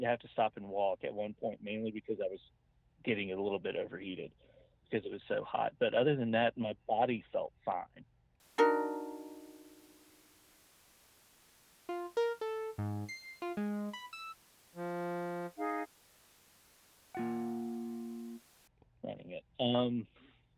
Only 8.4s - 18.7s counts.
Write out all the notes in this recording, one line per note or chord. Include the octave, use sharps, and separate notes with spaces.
D4 D#4 F#4 A#4
F4
A#4
A4
G#2
C7
F4
G#3
B5
E6
F3
D#4 G#4 F5
A#3 F4 F#5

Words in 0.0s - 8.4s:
have to stop and walk at one point, mainly because I was getting a little bit overheated because it was so hot. But other than that, my body felt fine